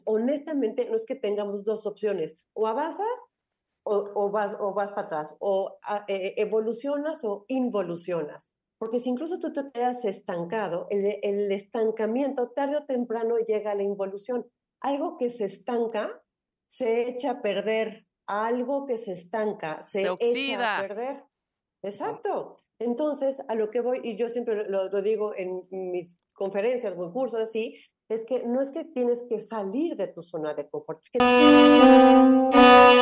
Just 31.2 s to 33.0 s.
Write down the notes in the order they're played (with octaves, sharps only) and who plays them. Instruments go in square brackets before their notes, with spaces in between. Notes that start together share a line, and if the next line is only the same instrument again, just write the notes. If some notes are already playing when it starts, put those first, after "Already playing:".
Already playing: [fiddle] B3
[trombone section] D4
C4
[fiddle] B3 [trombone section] C#4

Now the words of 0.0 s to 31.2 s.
Honestamente, no es que tengamos dos opciones. O avanzas o, vas, o vas para atrás. O eh, evolucionas o involucionas. Porque si incluso tú te quedas estancado, el, el estancamiento tarde o temprano llega a la involución. Algo que se estanca se echa a perder. Algo que se estanca se, echa a perder. Exacto. Entonces, a lo que voy, y yo siempre lo, digo en mis conferencias o en cursos así, es que no es que tienes que salir de tu zona de confort, es que